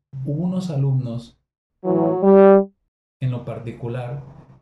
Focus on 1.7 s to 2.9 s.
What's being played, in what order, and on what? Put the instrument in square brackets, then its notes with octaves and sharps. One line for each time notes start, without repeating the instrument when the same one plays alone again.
[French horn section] A2 E3 F#3
G3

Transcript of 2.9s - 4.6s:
en lo particular